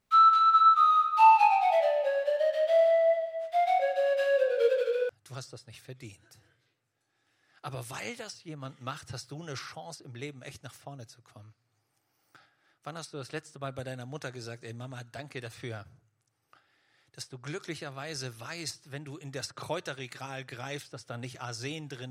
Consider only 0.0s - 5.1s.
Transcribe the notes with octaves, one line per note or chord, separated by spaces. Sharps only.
E6
E6
E6
D#6
A5
G#5
G5
F#5
E5
D5
C#5
D5
D#5
D#5
E5
F5
F#5
C#5
C#5
C#5
C5
B4
A#4
C5
B4
A#4
B4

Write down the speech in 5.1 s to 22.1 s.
Du hast das nicht verdient. Aber weil das jemand macht, hast du eine Chance im Leben echt nach vorne zu kommen. Wann hast du das letzte Mal bei deiner Mutter gesagt, ey Mama, danke dafür? Dass du glücklicherweise weißt, wenn du in das Kräuterregal greifst, dass da nicht Arsen drin